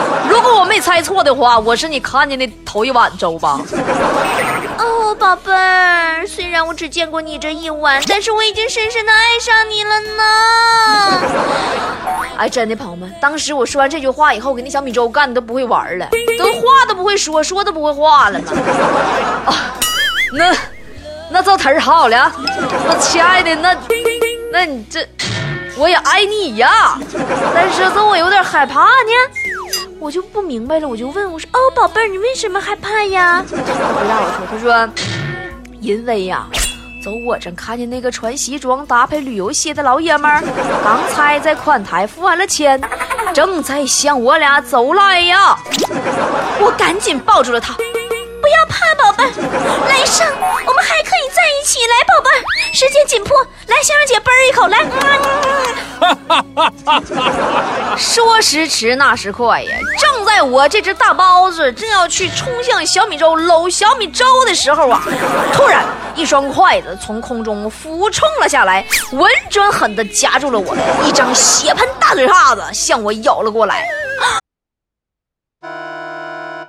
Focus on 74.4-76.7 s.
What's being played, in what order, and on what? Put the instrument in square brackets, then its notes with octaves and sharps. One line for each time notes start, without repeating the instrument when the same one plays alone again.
[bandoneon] D#3 E4 F4 F#5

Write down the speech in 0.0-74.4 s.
如果我没猜错的话，我是你看见的头一碗粥吧？哦，宝贝儿，虽然我只见过你这一晚，但是我已经深深的爱上你了呢。哎，真的，朋友们，当时我说完这句话以后，给那小米粥干的都不会玩了，都话都不会说，说都不会话了嘛。啊。那，那这词儿好了，那亲爱的，那，那你这，我也爱你呀，但是这我有点害怕呢，我就不明白了，我就问我说，哦，宝贝儿，你为什么害怕呀？他回答我说，他说，因为呀，走我正看见那个穿西装搭配旅游鞋的老爷们儿，刚才在款台付完了钱，正在向我俩走来呀，我赶紧抱住了他。不要怕，宝贝儿，来生我们还可以在一起。来，宝贝儿，时间紧迫，来，香香姐啵一口，来。说时迟，那时快呀！正在我这只大包子正要去冲向小米粥搂小米粥的时候啊，突然一双筷子从空中俯冲了下来，稳准狠地夹住了我，一张血盆大嘴巴子向我咬了过来。